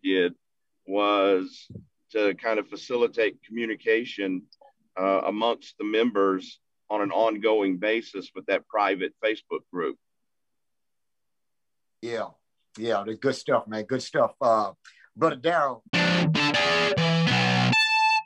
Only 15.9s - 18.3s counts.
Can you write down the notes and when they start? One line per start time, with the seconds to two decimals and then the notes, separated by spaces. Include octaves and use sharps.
15.94 F2 D4
16.35 D3 A5
16.55 G#4 D5
16.98 E3
17.27 B1 B3
17.73 A5